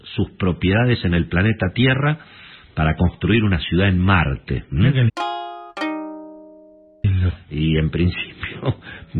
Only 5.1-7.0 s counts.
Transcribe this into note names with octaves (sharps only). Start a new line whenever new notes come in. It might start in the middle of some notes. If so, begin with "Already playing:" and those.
F4 G#4
G3 D#4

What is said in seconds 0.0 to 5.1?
sus propiedades en el planeta Tierra para construir una ciudad en Marte.